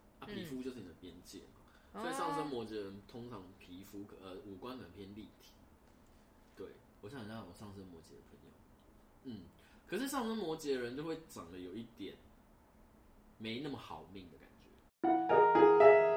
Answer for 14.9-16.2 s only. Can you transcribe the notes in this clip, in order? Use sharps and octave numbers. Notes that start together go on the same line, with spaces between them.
E4 F#5
G#4 A#4 D#5 G#5
E4 G#4
G#4 D#5 E5 G#5